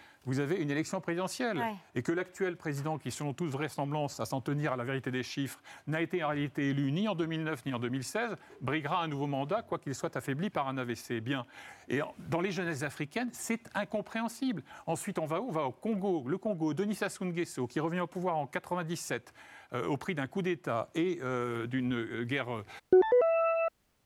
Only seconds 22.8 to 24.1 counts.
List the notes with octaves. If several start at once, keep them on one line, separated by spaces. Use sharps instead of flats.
F#4
A5
B4
E5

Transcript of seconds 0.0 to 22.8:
vous avez une élection présidentielle. Ouais. Et que l'actuel président, qui selon toute vraisemblance, à s'en tenir à la vérité des chiffres, n'a été en réalité élu ni en 2009 ni en 2016, briguera un nouveau mandat, quoi qu'il soit affaibli par un AVC. Bien. Et dans les jeunesses africaines, c'est incompréhensible. Ensuite, on va où? On va au Congo. Le Congo, Denis Sassou Nguesso, qui revient au pouvoir en 97 euh, au prix d'un coup d'État et euh, d'une euh, guerre euh,